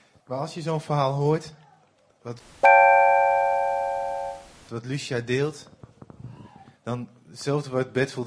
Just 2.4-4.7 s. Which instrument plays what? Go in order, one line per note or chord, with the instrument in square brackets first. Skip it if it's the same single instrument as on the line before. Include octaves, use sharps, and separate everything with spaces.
[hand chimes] C#5 F5 G5 A5 G6 D7